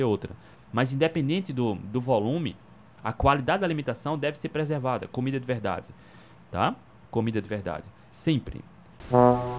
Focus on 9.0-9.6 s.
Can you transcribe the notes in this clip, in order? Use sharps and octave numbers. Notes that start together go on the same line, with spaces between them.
B2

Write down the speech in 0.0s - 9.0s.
outra. Mas independente do, do volume, a qualidade da alimentação deve ser preservada, comida de verdade, tá? Comida de verdade, sempre.